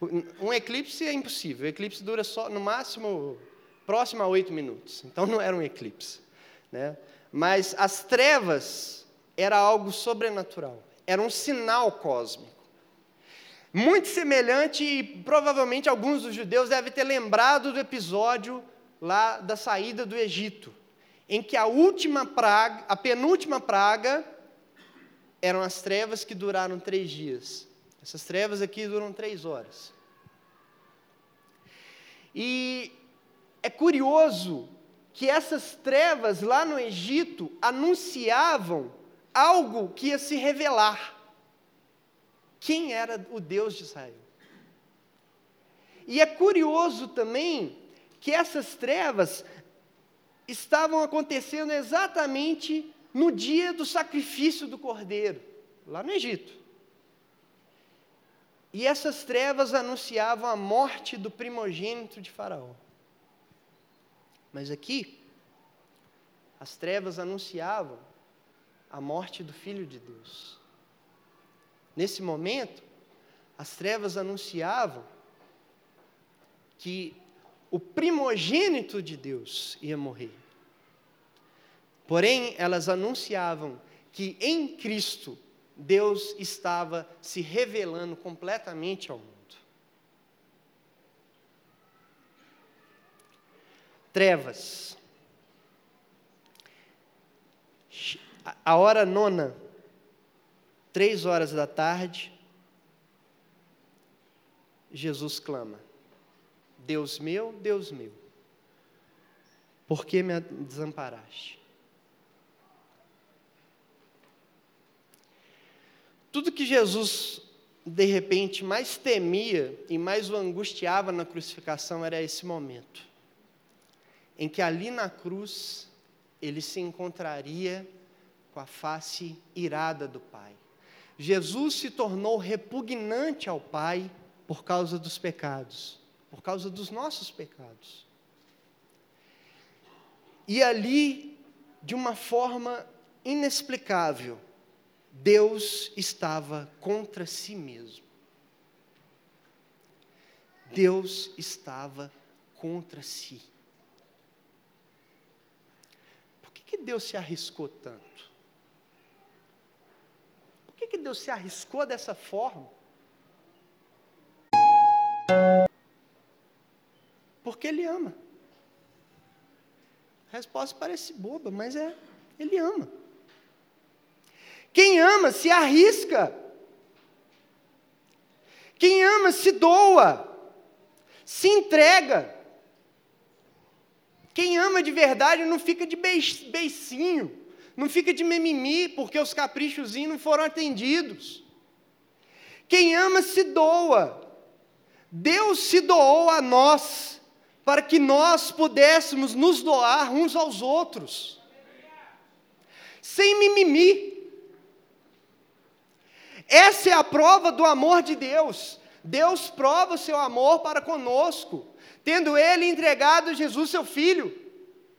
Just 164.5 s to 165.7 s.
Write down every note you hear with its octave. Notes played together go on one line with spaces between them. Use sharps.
G#5
F#3